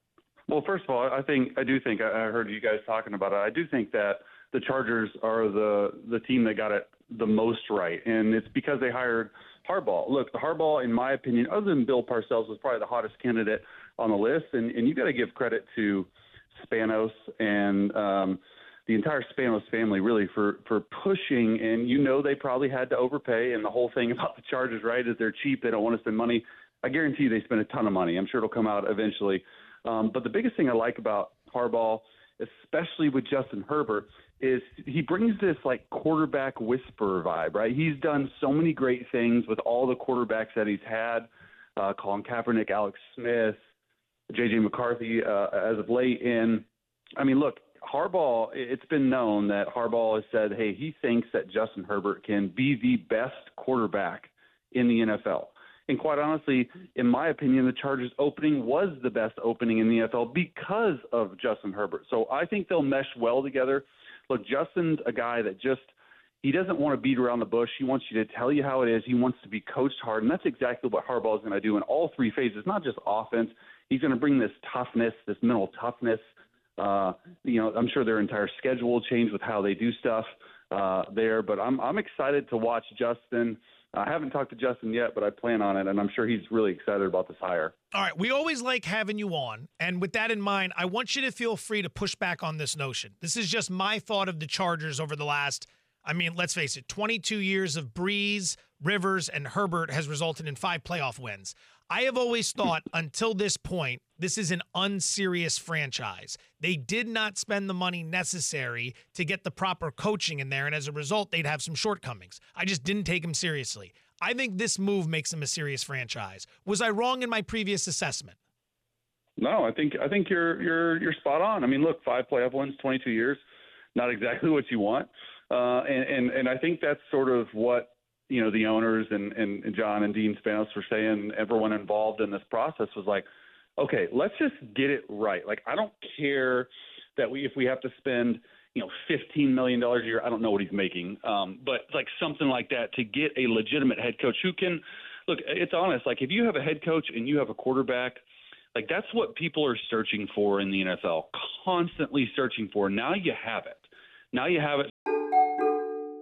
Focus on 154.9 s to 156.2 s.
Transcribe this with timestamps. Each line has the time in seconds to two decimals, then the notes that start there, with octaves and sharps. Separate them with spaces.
155.06 D4 F#4 A4 A5
155.32 F#5
155.58 D4 F#4 A4